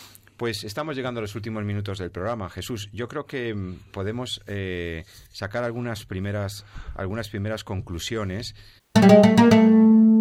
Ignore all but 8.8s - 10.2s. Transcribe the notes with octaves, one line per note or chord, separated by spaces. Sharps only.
A3
G3
G#3
A3
A#3
A3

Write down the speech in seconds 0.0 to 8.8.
Pues estamos llegando a los últimos minutos del programa. Jesús, yo creo que mm, podemos eh, sacar algunas primeras, algunas primeras conclusiones